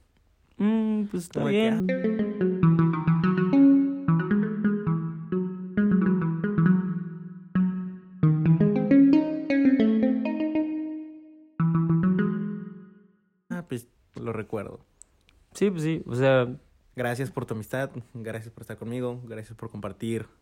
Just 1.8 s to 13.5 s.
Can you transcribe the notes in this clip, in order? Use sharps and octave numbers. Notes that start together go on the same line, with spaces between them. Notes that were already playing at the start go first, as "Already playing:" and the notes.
Already playing: F#3
C4
A3
G#3
F#3
E3
E3
D#3
E3
F#3
F#3
C#4
E3
F#3
G#3
A3
G#3
E3
F#3
G#3
F#3
E3
F#3
E3
G#3
E3
F#3
F#3
D#3
E3
G#3
C4
C#4
D#4
C#4
C4
A3
C4
D#4
D#4
D#4
E3
E3
E3
F#3
G#3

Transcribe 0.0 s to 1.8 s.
Mm, pues está Como de que, bien.